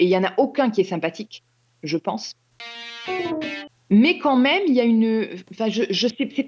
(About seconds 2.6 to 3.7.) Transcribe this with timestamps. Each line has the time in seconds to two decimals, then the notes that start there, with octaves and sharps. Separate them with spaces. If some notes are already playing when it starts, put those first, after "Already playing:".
Already playing: A#3
3.07 A3 F#4
3.19 F4
3.25 E4
3.32 D#4
3.43 G3 D4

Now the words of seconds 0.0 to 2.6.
et il y en a aucun qui est sympathique, je pense.